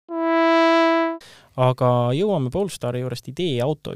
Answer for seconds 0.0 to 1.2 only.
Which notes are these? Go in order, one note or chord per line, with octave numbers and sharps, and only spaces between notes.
E4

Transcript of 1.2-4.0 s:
aga jõuame Polestari juurest ideeauto